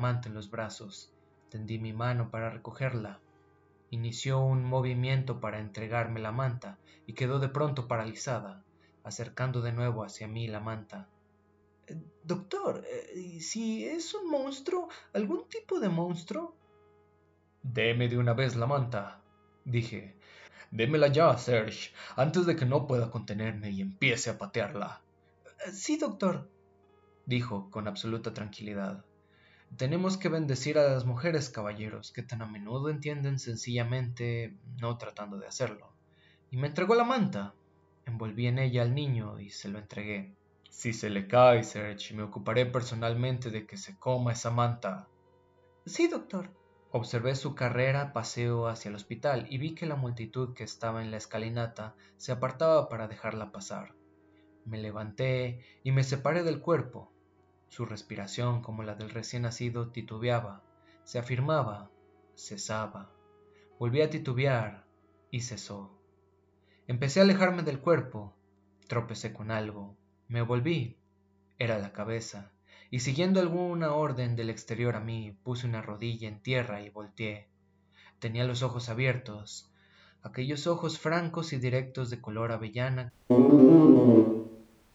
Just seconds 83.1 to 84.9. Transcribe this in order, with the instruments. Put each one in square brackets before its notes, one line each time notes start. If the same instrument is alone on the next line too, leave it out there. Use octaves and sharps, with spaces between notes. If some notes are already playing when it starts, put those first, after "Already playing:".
[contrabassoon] B2
C#3
D3
C3
E3
D#3
C3
B2
A#2
A2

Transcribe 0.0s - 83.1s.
manta en los brazos. Tendí mi mano para recogerla. Inició un movimiento para entregarme la manta y quedó de pronto paralizada, acercando de nuevo hacia mí la manta. Doctor, eh, si es un monstruo, algún tipo de monstruo. Deme de una vez la manta, dije. Démela ya, Serge, antes de que no pueda contenerme y empiece a patearla. Eh, sí, doctor, dijo con absoluta tranquilidad. Tenemos que bendecir a las mujeres, caballeros, que tan a menudo entienden sencillamente no tratando de hacerlo. Y me entregó la manta. Envolví en ella al niño y se lo entregué. Si se le cae, Serge, me ocuparé personalmente de que se coma esa manta. Sí, doctor. Observé su carrera paseo hacia el hospital y vi que la multitud que estaba en la escalinata se apartaba para dejarla pasar. Me levanté y me separé del cuerpo, su respiración, como la del recién nacido, titubeaba, se afirmaba, cesaba. Volví a titubear y cesó. Empecé a alejarme del cuerpo, tropecé con algo, me volví, era la cabeza, y siguiendo alguna orden del exterior a mí, puse una rodilla en tierra y volteé. Tenía los ojos abiertos, aquellos ojos francos y directos de color avellana